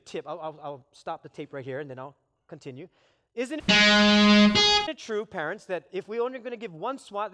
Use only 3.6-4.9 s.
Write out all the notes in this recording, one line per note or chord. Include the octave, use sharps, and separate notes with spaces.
G#3
G#4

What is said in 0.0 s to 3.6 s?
tip. I'll, I'll, I'll stop the tape right here and then I'll continue. Isn't